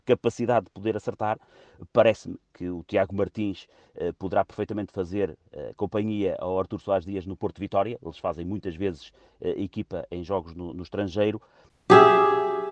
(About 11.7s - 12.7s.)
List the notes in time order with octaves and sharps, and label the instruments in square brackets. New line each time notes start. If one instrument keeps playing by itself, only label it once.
[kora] G4 G#4 E5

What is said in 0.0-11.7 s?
capacidade de poder acertar, parece-me que o Tiago Martins uh, poderá perfeitamente fazer uh, companhia ao Artur Soares Dias no Porto Vitória. Eles fazem muitas vezes equipa em jogos no, no estrangeiro.